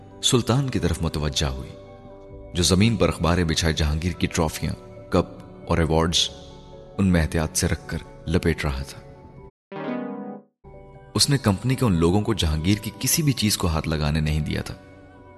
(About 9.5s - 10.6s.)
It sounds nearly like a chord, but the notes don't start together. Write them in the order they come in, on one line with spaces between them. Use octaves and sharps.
G3 D#3 C#4 G#3 B3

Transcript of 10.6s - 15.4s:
اس نے کمپنی کے ان لوگوں کو جہانگیر کی کسی بھی چیز کو ہاتھ لگانے نہیں دیا تھا۔